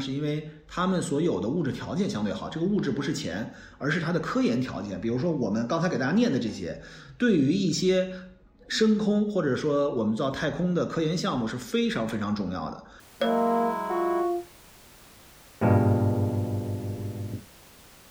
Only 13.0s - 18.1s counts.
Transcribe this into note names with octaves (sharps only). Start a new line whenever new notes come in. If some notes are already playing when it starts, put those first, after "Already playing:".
F#3 G#3 A#3 E4 C#5
F4 F#4
G#1 G2 B2 F3 G3 G#3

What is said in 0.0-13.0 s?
是因为他们所有的物质条件相对好。这个物质不是钱，而是它的科研条件。比如说我们刚才给大家念的这些，对于一些。深空或者说我们造太空的科研项目是非常非常重要的。